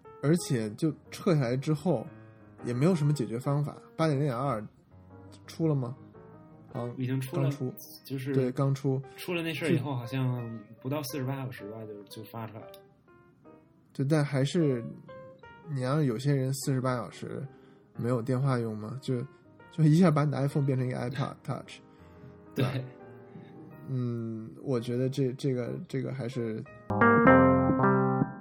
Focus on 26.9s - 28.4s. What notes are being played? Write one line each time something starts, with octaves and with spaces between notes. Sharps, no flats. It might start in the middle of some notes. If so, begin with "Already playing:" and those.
Already playing: G#2 G3
A#3
F2 C3 G3 C4
C3 G3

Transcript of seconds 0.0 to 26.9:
而且就撤下来之后也没有什么解决方法。八点零点二出了吗？啊，已经出了，刚出，就是对，刚出，出了那事儿以后，好像不到四十八小时吧，就就发出来了。对，但还是你让有些人四十八小时没有电话用吗？就 就一下把你的 iPhone 变成一个 iPad Touch。对，嗯，我觉得这这个这个还是